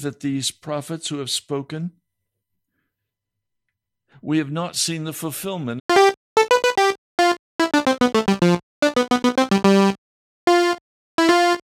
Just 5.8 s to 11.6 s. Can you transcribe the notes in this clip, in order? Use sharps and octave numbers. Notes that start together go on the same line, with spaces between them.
F4
G4
A4
B4
B4
G4
F4
E4
D4
C4
B3
A3
G3
F3
D4
B3
B3
B3
C4
G3
G3
F4
E4
F4